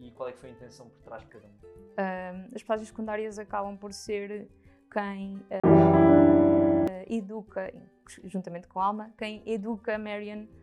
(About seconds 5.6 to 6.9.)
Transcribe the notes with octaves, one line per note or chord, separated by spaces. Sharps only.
F#2 C#3 E3 G3 G4
E4
D4